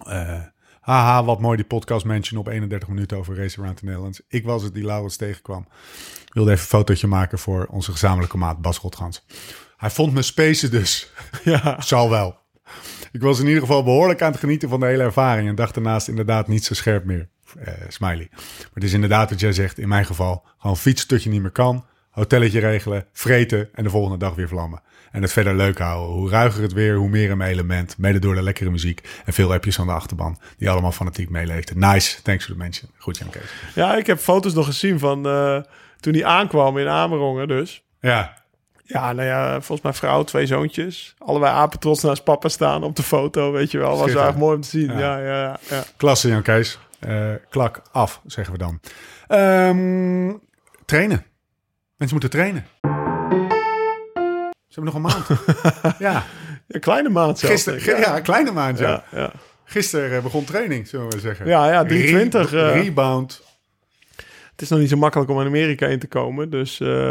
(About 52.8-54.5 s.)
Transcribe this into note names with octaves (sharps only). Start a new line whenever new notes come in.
D2
E2
F#3
A4
F4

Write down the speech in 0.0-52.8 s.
Haha, wat mooi die podcast mention op 31 minuten over Race Around the Netherlands. Ik was het die Laurens tegenkwam. Wilde even een fotootje maken voor onze gezamenlijke maat Bas Rotgans. Hij vond me spacen dus. ja, Zal wel. Ik was in ieder geval behoorlijk aan het genieten van de hele ervaring. En dacht daarnaast inderdaad niet zo scherp meer. Eh, smiley. Maar het is inderdaad wat jij zegt. In mijn geval gewoon fietsen tot je niet meer kan. Hotelletje regelen, vreten en de volgende dag weer vlammen. En het verder leuk houden. Hoe ruiger het weer, hoe meer een element. Mede door de lekkere muziek. En veel appjes aan de achterban. Die allemaal fanatiek meeleefden. Nice. Thanks for the mention. Goed Jan Kees. ja, ik heb foto's nog gezien van eh, toen hij aankwam in Amerongen dus. Ja. Ja, nou ja, volgens mij vrouw, twee zoontjes. Allebei apetrots naast papa staan op de foto, weet je wel. Was eigenlijk mooi om te zien. Ja. Ja, ja, ja. ja. Klasse Jan Kees. Eh, klak af, zeggen we dan. Ehm, trainen. Mensen moeten trainen.